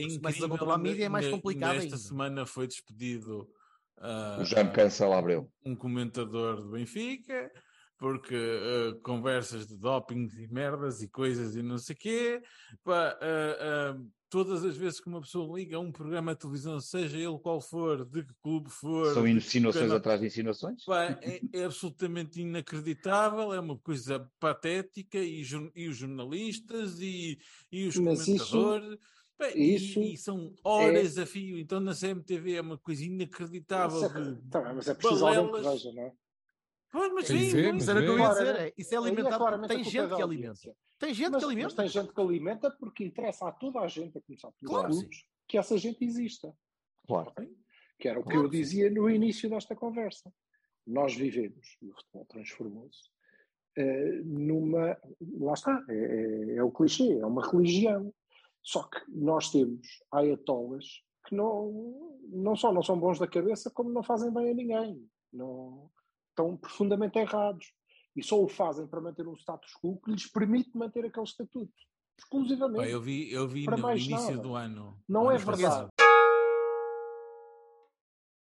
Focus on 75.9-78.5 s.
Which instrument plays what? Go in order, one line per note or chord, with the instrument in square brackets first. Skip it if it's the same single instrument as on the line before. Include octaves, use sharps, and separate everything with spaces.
[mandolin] A#4 C#5 G#5 D#6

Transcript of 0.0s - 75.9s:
é começas a controlar a mídia é mais complicado ainda. semana foi despedido ah, O Jean Cancela Abreu. um comentador do Benfica, porque ah, conversas de dopings e merdas e coisas e não sei o quê. Pá, ah, todas as vezes que uma pessoa liga a um programa de televisão, seja ele qual for, de que clube for, São insinuações canal- atrás de insinuações? Pá, é, é absolutamente inacreditável, é uma coisa patética e, e os jornalistas e, e os Mas isso- comentadores. Pá, e- isso e, são horas a fio, então na CMTV é uma coisa inacreditável. Isso é- de- tá bem, mas é preciso alguém que veja, não é? Pois, mas sim, ser, mas- Isso era o que eu ia é. dizer. é, Isso é Aí alimentado. tem gente é que alimenta. Tem gente Mas, que mas alimenta. tem gente que alimenta porque interessa a toda a gente, a começar pelos Claro que clubes, que essa gente exista. Claro. Que era o que Claro eu que sim. dizia no início desta conversa. Nós vivemos, e o futebol transformou-se, eh, numa. Lá está, é, é- é o clichê, é uma religião. Só que nós temos ayatollahs que não, não só não são bons da cabeça, como não fazem bem a ninguém. Não, estão profundamente errados. E só o fazem para manter um status quo que lhes permite manter aquele estatuto. Exclusivamente. Pá, eu vi, eu vi Para no mais início nada. do ano. Não é verdade.